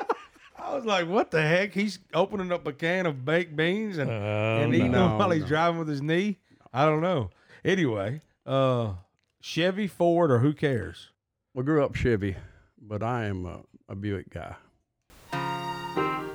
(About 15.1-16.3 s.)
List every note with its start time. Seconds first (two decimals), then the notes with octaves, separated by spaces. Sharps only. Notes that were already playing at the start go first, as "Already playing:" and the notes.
15.32 C#3 F3 A#5
15.96 D#3 C4 G4 F7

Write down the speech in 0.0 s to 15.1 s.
I was like, what the heck? He's opening up a can of baked beans and, Oh, and eating no. them while he's driving with his knee. I don't know. Anyway, uh, Chevy, Ford, or who cares? we grew up Chevy, but I am a, a Buick guy.